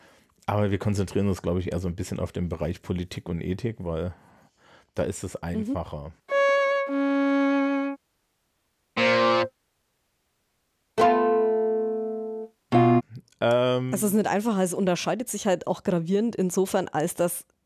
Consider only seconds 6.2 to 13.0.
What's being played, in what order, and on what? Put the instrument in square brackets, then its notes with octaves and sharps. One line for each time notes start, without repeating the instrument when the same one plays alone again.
[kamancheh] C#5
C#4
[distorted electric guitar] A#2 [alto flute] C5
[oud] A3 B3 F4
[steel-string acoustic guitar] B2 F4